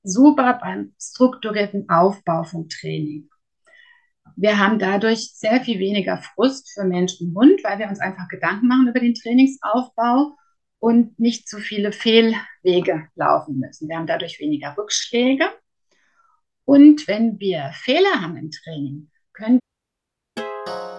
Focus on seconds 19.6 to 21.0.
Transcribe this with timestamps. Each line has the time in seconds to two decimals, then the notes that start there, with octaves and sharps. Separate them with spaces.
20.37 G#4 C5 E5
20.67 F3 F#3 D#4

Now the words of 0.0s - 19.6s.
super beim strukturierten Aufbau vom Training. Wir haben dadurch sehr viel weniger Frust für Mensch und Hund, weil wir uns einfach Gedanken machen über den Trainingsaufbau und nicht zu viele Fehlwege laufen müssen. Wir haben dadurch weniger Rückschläge. Und wenn wir Fehler haben im Training, können